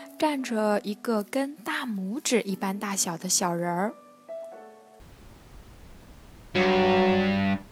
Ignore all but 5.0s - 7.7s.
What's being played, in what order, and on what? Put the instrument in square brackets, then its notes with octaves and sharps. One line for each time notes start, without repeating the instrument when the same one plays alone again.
[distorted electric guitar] G2 [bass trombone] F#3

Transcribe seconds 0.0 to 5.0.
站着一个跟大拇指一般大小的小人儿。